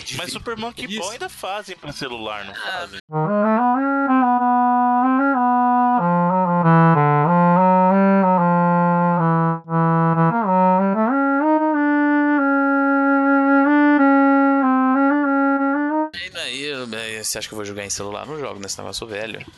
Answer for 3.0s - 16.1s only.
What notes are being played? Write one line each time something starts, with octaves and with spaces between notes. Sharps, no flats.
D#3
G#3
A3
B3
C#4
C4
B3
B3
C4
C#4
B3
F3
F#3
F3
E3
D3
F3
F#3
G3
F#3
F3
E3
E3
E3
A#3
F#3
G3
A3
C#4
D#4
D#4
D4
C#4
D4
C#4
C4
C#4
D4
C#4
C#4
D4
D#4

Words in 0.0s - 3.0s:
Mas Super Monkey. Ball ainda fazem pra celular, não Ah, fazem?